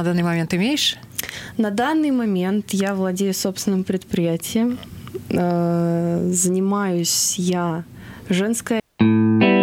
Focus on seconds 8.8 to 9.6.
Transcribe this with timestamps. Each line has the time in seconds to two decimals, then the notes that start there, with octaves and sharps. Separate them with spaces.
9.01 A2
9.41 G3 B3 E4